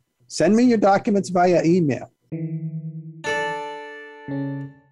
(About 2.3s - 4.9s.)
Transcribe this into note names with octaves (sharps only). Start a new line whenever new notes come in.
D#3 E3
D4 A4 D5
C#3 C#4